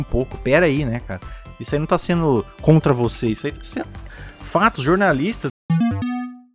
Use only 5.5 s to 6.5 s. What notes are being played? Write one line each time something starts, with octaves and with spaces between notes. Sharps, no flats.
E3
A#3
G2
B3